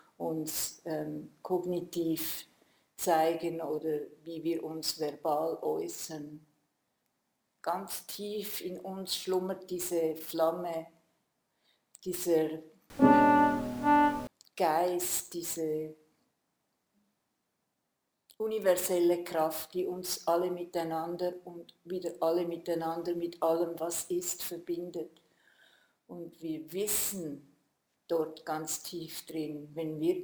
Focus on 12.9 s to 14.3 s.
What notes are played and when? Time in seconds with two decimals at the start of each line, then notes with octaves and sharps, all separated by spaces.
12.99 B2 G#3 C#4 D4
13.79 D4